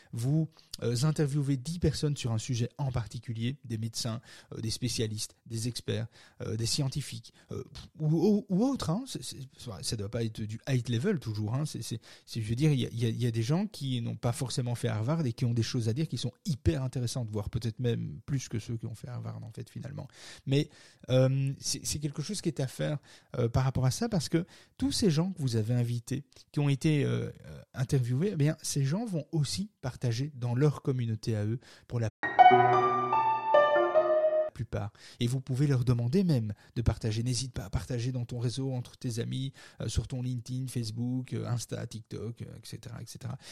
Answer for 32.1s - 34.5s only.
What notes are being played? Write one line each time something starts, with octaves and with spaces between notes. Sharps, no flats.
A#6
F#5
B2
D6
A5
D5
F4
D#5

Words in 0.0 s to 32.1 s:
vous euh, interviewez 10 personnes sur un sujet en particulier, des médecins, euh, des spécialistes, des experts, euh, des scientifiques, ou, ou, autres. Hein. ça doit pas être du high level toujours. Hein. Je veux dire, il y a, y a, des gens qui n'ont pas forcément fait Harvard et qui ont des choses à dire qui sont hyper intéressantes, voire peut-être même plus que ceux qui ont fait Harvard en fait finalement. Mais euh, c'est quelque chose qui est à faire euh, par rapport à ça parce que tous ces gens que vous avez invités, qui ont été euh, interviewés, eh bien ces gens vont aussi partager dans leur communauté à eux pour la